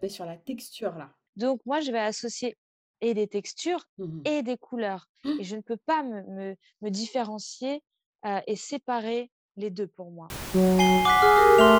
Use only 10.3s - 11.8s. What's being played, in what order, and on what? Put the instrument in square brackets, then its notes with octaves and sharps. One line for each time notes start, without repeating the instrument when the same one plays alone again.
[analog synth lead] F#3
[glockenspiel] G#5 C7 G7
[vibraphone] F#5 [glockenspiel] D6 F#6 B6
[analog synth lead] G#4 [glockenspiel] F6
[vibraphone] G4 A#4
[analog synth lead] A3 [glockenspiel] C6 F6 F7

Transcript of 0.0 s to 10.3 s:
sur la texture là. Donc moi je vais associer et des textures mmh et des couleurs mmh. et je ne peux pas me, me, différencier euh, et séparer les deux pour moi.